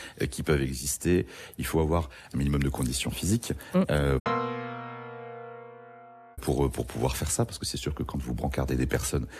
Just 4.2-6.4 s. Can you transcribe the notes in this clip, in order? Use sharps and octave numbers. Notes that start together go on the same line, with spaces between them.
B2 A#3 C6 E6